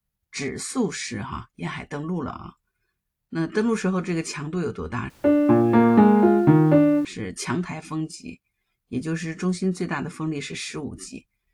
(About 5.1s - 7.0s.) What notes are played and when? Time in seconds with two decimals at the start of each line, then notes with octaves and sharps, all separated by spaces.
5.24 D4
5.49 A#2
5.73 A#3
5.97 G#3
6.23 F4
6.47 D#3
6.71 D4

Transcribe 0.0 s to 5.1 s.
指宿市哈沿海登陆了啊。那登陆时候这个强度有多大？